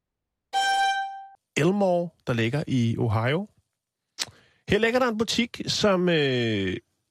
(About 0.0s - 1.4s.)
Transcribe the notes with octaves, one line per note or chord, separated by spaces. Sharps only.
G5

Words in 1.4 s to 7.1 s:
Elmore, der ligger i Ohio. Her ligger der en butik, som øh,